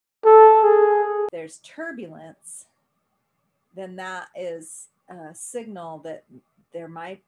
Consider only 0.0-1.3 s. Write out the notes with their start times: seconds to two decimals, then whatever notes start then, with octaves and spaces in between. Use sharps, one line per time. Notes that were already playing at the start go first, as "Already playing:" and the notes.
0.25 A4
0.63 G#4